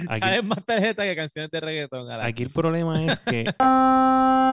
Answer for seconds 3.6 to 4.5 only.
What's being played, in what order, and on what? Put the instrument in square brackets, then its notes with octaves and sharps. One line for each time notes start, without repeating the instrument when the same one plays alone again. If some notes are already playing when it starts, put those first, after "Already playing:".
Already playing: [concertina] C4